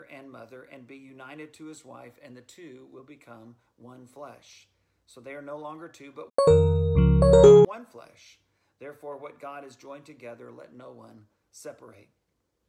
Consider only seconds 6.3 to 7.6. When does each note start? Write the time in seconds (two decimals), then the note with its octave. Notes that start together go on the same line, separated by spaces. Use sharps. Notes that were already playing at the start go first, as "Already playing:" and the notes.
6.38 C#5
6.47 F2 D#3 A#4
6.95 C#2 C#3 F3
7.22 C#5
7.33 A#4
7.44 C#3 F3 G#4